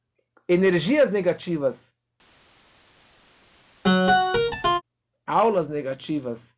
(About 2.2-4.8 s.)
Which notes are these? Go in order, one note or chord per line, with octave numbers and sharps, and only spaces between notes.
F#3
F#4
A#4
A5
F4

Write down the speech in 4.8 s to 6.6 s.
aulas negativas,